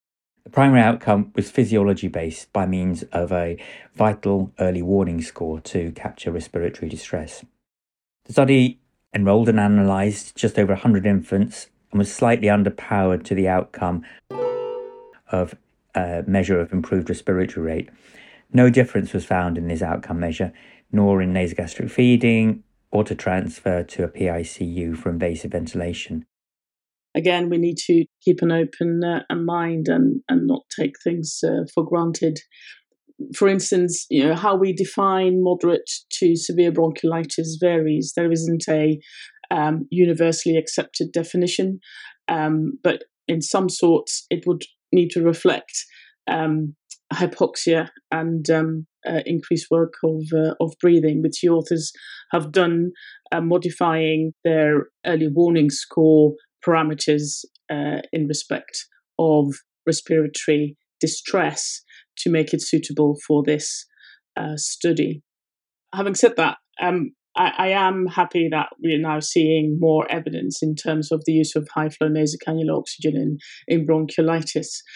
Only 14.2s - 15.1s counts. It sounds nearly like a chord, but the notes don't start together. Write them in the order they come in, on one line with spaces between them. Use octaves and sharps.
G4 A5 B4 A4 A#5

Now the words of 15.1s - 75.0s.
of a measure of improved respiratory rate. No difference was found in this outcome measure, nor in nasogastric feeding or to transfer to a PICU for invasive ventilation again, we need to keep an open uh, mind and, and not take things uh, for granted. For instance, you know how we define moderate to severe bronchiolitis varies. There isn't a um, universally accepted definition, um, but in some sorts, it would need to reflect um, hypoxia and um, uh, increased work of uh, of breathing, which the authors have done, uh, modifying their early warning score parameters uh, in respect of respiratory distress to make it suitable for this uh, study. Having said that, um, I, I, am happy that we're now seeing more evidence in terms of the use of high flow nasal nasocannula oxygen in, in bronchiolitis.